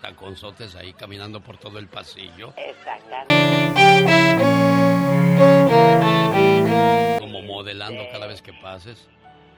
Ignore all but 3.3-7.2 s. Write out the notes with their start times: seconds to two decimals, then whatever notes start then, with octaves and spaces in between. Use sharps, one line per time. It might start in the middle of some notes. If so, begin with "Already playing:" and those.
Already playing: C#3 E3 D4 D5
3.75 C#3 F3 G4 G5
4.08 E4 E5
4.40 A#2 F3 C#4 C#5
5.05 C#3 F3
5.37 C#4 C#5
5.69 C#3 E3 A#3 A#4
6.02 A3 A4
6.34 A2 E3 G3 G4
6.67 A#3 A#4